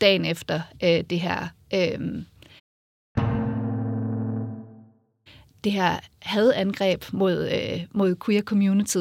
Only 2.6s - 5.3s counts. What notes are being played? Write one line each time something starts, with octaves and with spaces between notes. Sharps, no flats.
A2 C3 A3 A#3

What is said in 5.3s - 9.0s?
det her hadangreb mod, øh, mod queer community